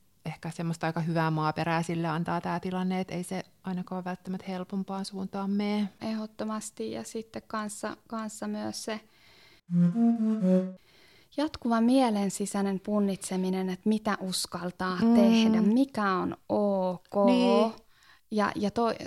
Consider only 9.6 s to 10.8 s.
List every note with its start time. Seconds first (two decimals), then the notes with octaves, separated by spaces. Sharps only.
9.70 F3
9.94 A#3
10.17 A3
10.40 F#3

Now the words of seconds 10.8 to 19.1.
jatkuva mielen sisäinen punnitseminen, että mitä uskaltaa mm. tehdä, mikä on ok. Niin. Ja, ja to,